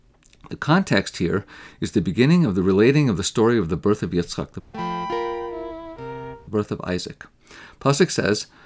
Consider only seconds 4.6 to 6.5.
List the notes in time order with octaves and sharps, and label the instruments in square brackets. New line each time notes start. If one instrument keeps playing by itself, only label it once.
[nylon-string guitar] F3 A3 [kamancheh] G5 B5
[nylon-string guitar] F4 A#4
[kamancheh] E4
[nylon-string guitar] C3 [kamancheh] A#4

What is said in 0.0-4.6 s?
The context here is the beginning of the relating of the story of the birth of Yitzchak, the